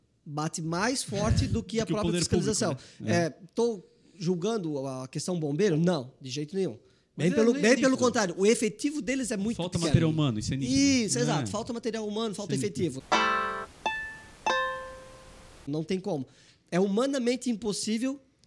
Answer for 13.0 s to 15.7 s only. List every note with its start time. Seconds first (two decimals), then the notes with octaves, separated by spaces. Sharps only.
13.12 G3 A3 E4 A4 C5
13.86 A5
14.46 C5 A5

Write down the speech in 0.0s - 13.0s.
bate mais forte do que a Do que o própria poder fiscalização. público, Estou julgando a questão bombeiro? Não, de jeito nenhum. Bem, é- pelo, é bem pelo contrário, o efetivo deles é muito Falta pequeno. material humano, isso é nítido. Isso, É. exato. Falta material humano, falta Isso é efetivo.